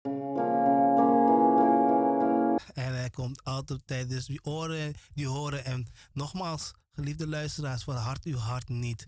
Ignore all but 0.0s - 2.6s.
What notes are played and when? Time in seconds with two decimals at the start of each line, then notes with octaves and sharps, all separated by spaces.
0.05 C#3
0.35 F3 A#3 C#4
0.66 C#3
0.97 F3 A#3 C#4
1.28 E3
1.58 A#3 E4 A#4
1.89 E3
2.20 A#3 E4 A#4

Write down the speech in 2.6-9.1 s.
en hij komt altijd op tijd. Dus die oren, die horen. En nogmaals, geliefde luisteraars, verhard uw hart niet.